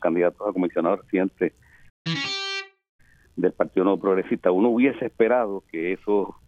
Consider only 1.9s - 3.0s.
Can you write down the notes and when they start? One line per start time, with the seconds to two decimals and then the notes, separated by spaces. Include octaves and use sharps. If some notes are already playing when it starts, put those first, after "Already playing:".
2.06 E3
2.15 C#4
2.24 G4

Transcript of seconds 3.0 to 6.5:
del Partido Nuevo Progresista. Uno hubiese esperado que esos,